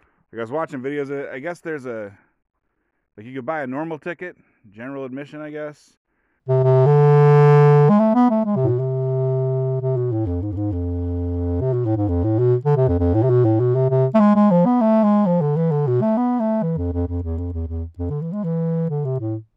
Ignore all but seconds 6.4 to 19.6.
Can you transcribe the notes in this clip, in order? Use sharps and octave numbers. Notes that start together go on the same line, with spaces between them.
C3
C3
D3
G#3
A3
B3
A3
G#3
C3
A2
B2
C3
C3
B2
A2
F2
G#2
F2
G#2
F2
C3
B2
A2
G#2
F2
A2
B2
D3
C3
F2
F2
A2
C3
B2
A2
B2
C3
C3
A3
G#3
G#3
F3
B3
A3
G#3
F3
D3
E3
D3
B2
A3
B3
A3
E3
F2
F2
F2
E2
F2
E2
E2
F2
D3
E3
G#3
E3
D3
C3
A2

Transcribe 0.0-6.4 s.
like I was watching videos. Of, I guess there's a like you could buy a normal ticket, general admission, I guess,